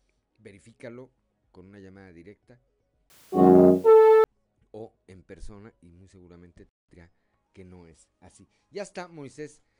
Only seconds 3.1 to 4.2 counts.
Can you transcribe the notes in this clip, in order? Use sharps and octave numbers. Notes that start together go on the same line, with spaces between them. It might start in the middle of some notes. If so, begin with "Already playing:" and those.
F#2 D#3 G#3 F#4
A4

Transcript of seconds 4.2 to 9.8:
o en persona y muy seguramente te dirá que no es así. Ya está Moisés